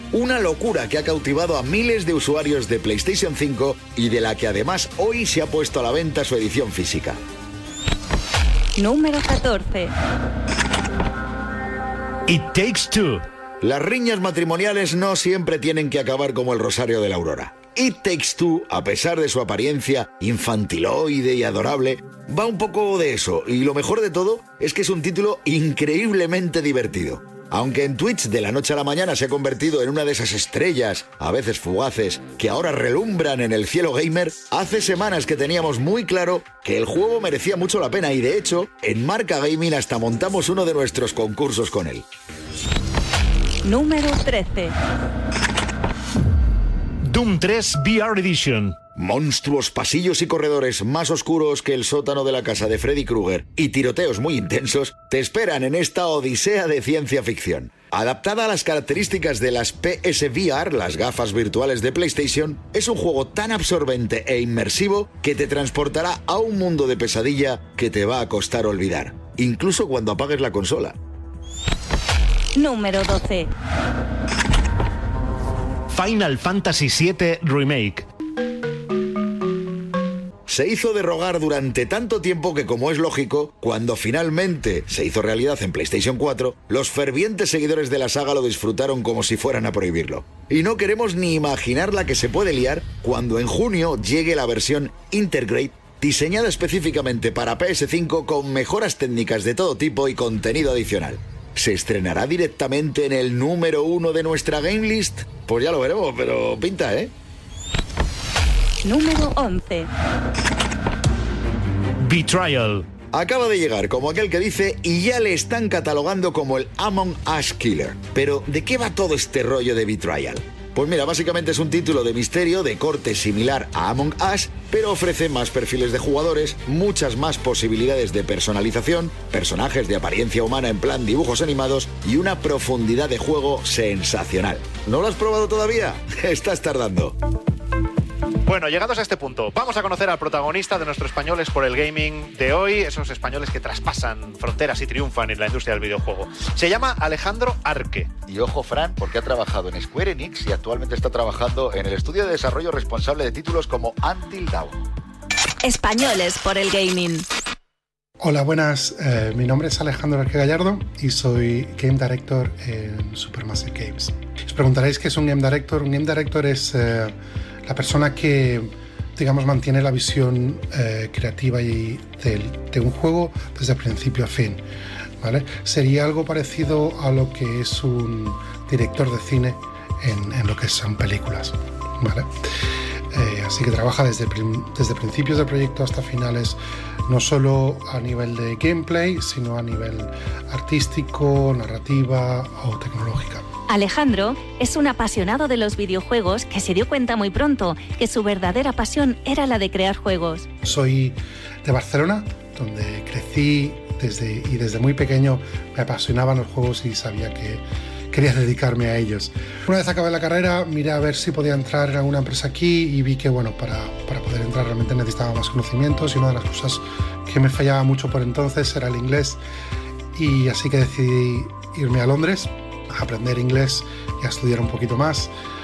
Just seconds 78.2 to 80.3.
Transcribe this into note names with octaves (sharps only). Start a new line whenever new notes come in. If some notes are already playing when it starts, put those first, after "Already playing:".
Already playing: D#4
A#3 B4
D3 A#4
G#3 F#4
G#3
F3 F#4
F3
F#3 C5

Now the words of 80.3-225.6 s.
Se hizo de rogar durante tanto tiempo que, como es lógico, cuando finalmente se hizo realidad en PlayStation 4, los fervientes seguidores de la saga lo disfrutaron como si fueran a prohibirlo. Y no queremos ni imaginar la que se puede liar cuando en junio llegue la versión Intergrade diseñada específicamente para PS5 con mejoras técnicas de todo tipo y contenido adicional. ¿Se estrenará directamente en el número uno de nuestra game list? Pues ya lo veremos, pero pinta, ¿eh? Número 11. Betrayal. Acaba de llegar como aquel que dice y ya le están catalogando como el Among Us Killer. Pero, ¿de qué va todo este rollo de Betrayal? Pues mira, básicamente es un título de misterio de corte similar a Among Us, pero ofrece más perfiles de jugadores, muchas más posibilidades de personalización, personajes de apariencia humana en plan dibujos animados y una profundidad de juego sensacional. ¿No lo has probado todavía? Estás tardando. Bueno, llegados a este punto, vamos a conocer al protagonista de nuestros españoles por el gaming de hoy, esos españoles que traspasan fronteras y triunfan en la industria del videojuego. Se llama Alejandro Arque. Y ojo, Fran, porque ha trabajado en Square Enix y actualmente está trabajando en el estudio de desarrollo responsable de títulos como Until Dawn. Españoles por el gaming. Hola, buenas. Eh, mi nombre es Alejandro Arque Gallardo y soy Game Director en Supermassive Games. Os preguntaréis qué es un Game Director. Un Game Director es eh, la persona que, digamos, mantiene la visión eh, creativa y del- de un juego desde principio a fin. ¿vale? Sería algo parecido a lo que es un director de cine en, lo que son películas. ¿vale? Eh, así que trabaja desde, desde principios del proyecto hasta finales, no solo a nivel de gameplay, sino a nivel artístico, narrativa o tecnológica. Alejandro es un apasionado de los videojuegos que se dio cuenta muy pronto que su verdadera pasión era la de crear juegos. Soy de Barcelona, donde crecí desde, y desde muy pequeño me apasionaban los juegos y sabía que quería dedicarme a ellos. Una vez acabé la carrera, miré a ver si podía entrar en alguna empresa aquí y vi que bueno, para, para poder entrar realmente necesitaba más conocimientos y una de las cosas que me fallaba mucho por entonces era el inglés y así que decidí irme a Londres aprender inglés y a estudiar un poquito más.